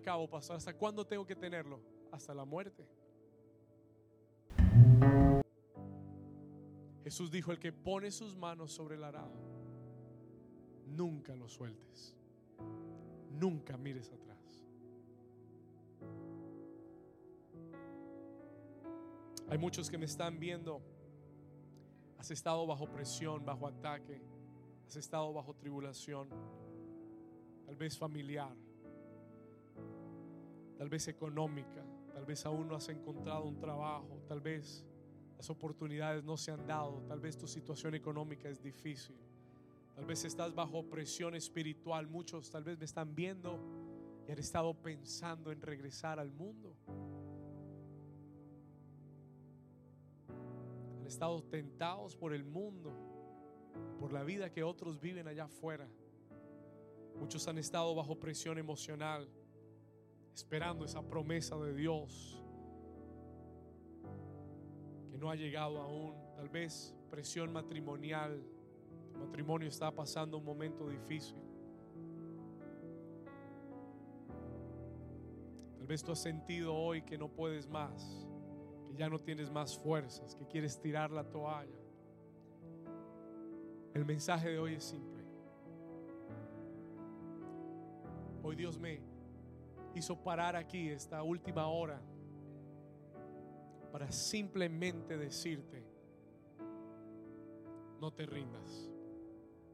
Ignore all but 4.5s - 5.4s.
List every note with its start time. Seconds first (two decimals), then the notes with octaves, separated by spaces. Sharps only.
4.58 F#2
4.76 C3
5.01 C#3
5.20 D#3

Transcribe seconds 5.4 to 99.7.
Jesús dijo, el que pone sus manos sobre el arado, nunca lo sueltes. Nunca mires atrás. Hay muchos que me están viendo. Has estado bajo presión, bajo ataque. Has estado bajo tribulación. Tal vez familiar. Tal vez económica. Tal vez aún no has encontrado un trabajo. Tal vez las oportunidades no se han dado. Tal vez tu situación económica es difícil. Tal vez estás bajo presión espiritual. Muchos tal vez me están viendo y han estado pensando en regresar al mundo. Han estado tentados por el mundo, por la vida que otros viven allá afuera. Muchos han estado bajo presión emocional, esperando esa promesa de Dios que no ha llegado aún. Tal vez presión matrimonial. Matrimonio está pasando un momento difícil. Tal vez tú has sentido hoy que no puedes más, que ya no tienes más fuerzas, que quieres tirar la toalla. El mensaje de hoy es simple. Hoy Dios me hizo parar aquí esta última hora para simplemente decirte, no te rindas.